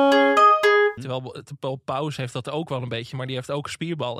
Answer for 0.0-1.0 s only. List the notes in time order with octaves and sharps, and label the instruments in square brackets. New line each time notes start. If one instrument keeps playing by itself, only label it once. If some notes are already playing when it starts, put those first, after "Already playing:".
Already playing: [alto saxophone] C#4
[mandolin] G#4
D#5
G#4